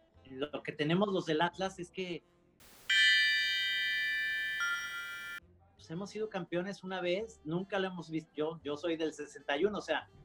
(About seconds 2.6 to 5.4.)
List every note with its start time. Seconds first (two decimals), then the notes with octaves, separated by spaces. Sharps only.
2.90 G6 A6 B6 D7 F#7 G7
4.60 F6